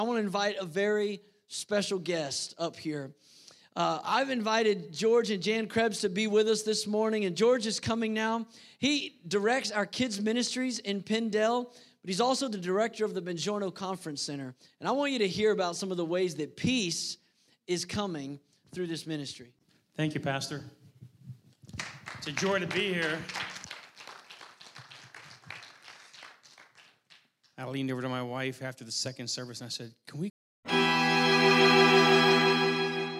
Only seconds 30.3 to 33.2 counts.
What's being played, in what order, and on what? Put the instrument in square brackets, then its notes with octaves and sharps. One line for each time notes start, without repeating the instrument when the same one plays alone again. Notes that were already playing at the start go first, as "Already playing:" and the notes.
[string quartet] E3 B3 G4 G#5 E6